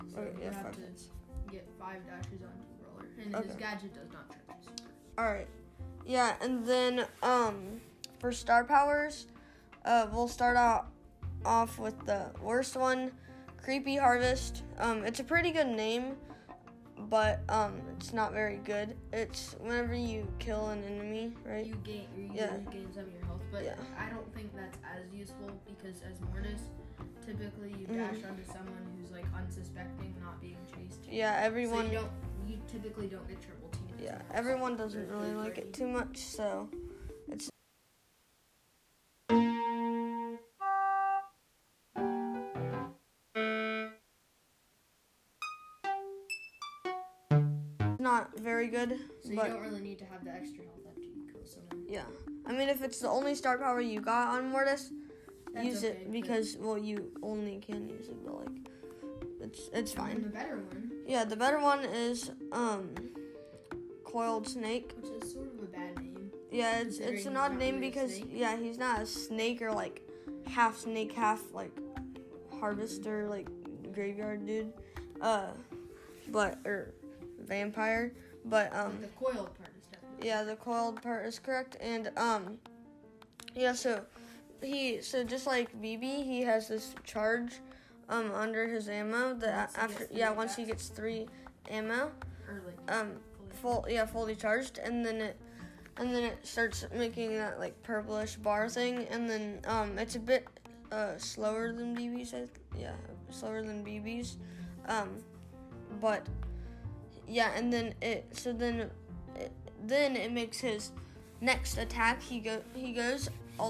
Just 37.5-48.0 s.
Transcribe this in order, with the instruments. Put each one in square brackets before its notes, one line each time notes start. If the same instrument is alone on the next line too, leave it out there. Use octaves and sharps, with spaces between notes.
[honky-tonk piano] A#3
[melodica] G4
[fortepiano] G3 F#4 [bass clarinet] A#3 [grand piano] G4 G#5
[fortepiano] B4
[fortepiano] C2 [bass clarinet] E3
[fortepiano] F#2 C4
[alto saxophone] A3
[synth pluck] D#6
G4
E7
D6
F#4
D3
G#2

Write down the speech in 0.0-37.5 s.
So Okay, you yeah, have five to hits. get five dashes onto the brawler. And his gadget does not charge. All right. Yeah, and then um, for star powers, uh, we'll start out off with the worst one, Creepy Harvest. Um, it's a pretty good name, but um, it's not very good. It's whenever you kill an enemy, right? You gain you Yeah. gain some of your health, but Yeah. I don't think that's as useful because as Mortis, typically you Mhm. dash onto someone who's like unsuspecting, not being chased. Yeah, everyone. So you don't you typically don't get triple teamed. yeah, everyone doesn't really like it too much, so it's